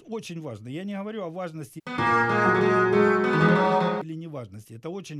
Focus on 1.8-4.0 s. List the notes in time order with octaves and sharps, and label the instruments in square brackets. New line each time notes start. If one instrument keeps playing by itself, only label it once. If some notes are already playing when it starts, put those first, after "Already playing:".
[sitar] B3
[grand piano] A#2 [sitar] A#3
[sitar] G#3
[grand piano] F#3
[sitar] A3
G#3
[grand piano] G#3 [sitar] A3
[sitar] B3
D#3
[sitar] E3 [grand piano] G#3
[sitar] F3
F#3
F3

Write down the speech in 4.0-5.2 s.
или неважности. Это очень